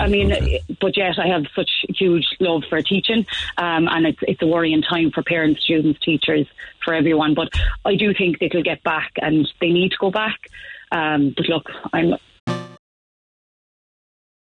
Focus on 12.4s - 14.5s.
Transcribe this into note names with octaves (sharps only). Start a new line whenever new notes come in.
B2 F3 D5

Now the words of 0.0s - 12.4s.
I mean, Okay. but yet I have such huge love for teaching, um, and it's it's a worrying time for parents, students, teachers, for everyone. But I do think they will get back, and they need to go back. Um, but look, I'm.